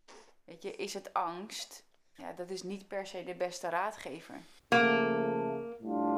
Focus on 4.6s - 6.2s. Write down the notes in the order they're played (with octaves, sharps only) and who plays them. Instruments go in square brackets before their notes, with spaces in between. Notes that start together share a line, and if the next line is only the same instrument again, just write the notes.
[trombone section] C#3 F3 A3 [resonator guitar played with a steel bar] A#3
[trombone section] A2 G3 D4 F4